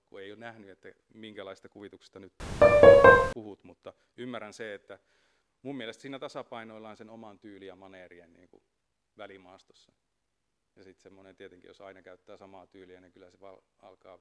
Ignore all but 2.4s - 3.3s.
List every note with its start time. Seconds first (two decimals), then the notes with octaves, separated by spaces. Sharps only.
2.62 D5
2.83 C#5
3.04 C5